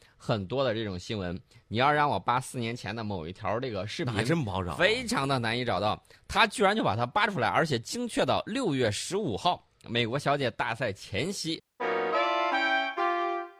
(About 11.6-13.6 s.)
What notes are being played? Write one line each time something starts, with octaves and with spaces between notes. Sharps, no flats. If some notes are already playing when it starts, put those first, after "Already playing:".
A#2 F#3 A#3 B3 C#4 D#4
E4 F4 D5 E5 F5 A5
C#4 E4 G5
F4 G4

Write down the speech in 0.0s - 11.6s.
很多的这种新闻，你要让我扒四年前的某一条这个视频还，真不好找。非常的难以找到。他居然就把它扒出来，而且精确到六月十五号，美国小姐大赛前夕。